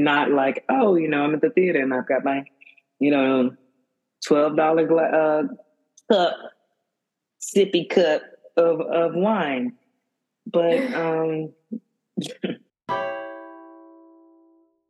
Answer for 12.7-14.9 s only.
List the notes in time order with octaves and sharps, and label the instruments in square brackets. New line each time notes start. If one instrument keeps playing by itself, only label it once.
[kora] E4 G4 C#5